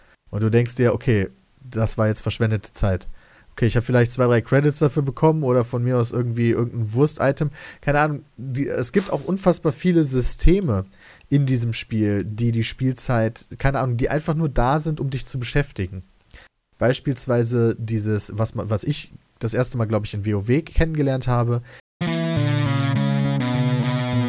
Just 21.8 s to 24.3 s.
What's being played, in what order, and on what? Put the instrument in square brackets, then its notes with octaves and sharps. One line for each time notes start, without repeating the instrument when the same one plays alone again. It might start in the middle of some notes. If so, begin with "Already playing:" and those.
[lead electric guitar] F3
[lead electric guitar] E3 [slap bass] A#3
[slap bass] A#2 [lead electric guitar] D3
[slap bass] A#2 [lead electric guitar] C#3
[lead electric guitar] C#3 [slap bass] G#3
[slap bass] C#4
[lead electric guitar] B2
[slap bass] C#3
[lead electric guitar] A#2
[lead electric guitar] B2 [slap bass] B3
[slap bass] A#2